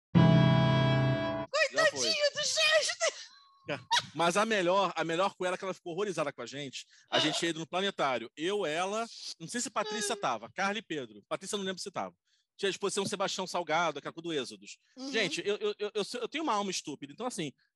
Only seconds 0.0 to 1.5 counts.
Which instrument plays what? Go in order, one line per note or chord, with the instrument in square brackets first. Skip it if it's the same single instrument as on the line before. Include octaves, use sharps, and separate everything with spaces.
[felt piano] D2 G#2 [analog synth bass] C3 [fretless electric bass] E3 [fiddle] E4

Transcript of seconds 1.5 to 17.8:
Coitadinho do Chester! Mas a melhor, a melhor com ela é que ela ficou horrorizada com a gente. A gente tinha ido no planetário. Eu, ela, não sei se Patrícia tava, Carla e Pedro. Patrícia não lembro se tava. Tinha a exposição Sebastião Salgado, aquela coisa do Êxodos. Uhum. Gente, eu, eu, eu, eu tenho uma alma estúpida, então assim,